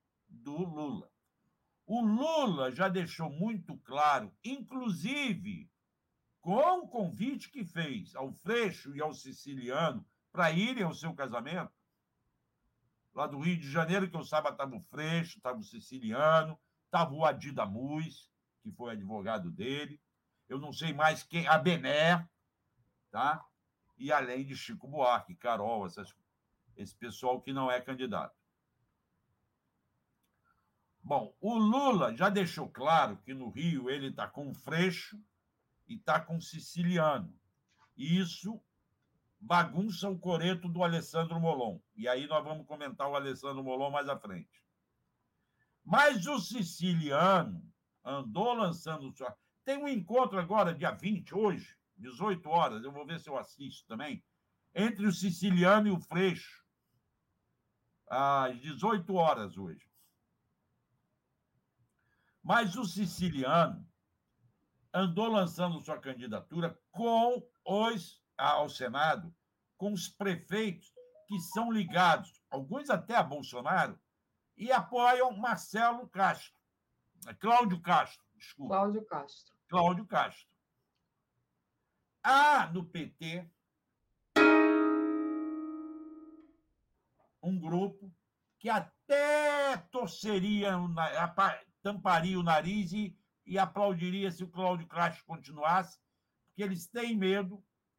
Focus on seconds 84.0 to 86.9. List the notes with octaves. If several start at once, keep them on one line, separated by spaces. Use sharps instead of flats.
C#4 D#4 E4 G#4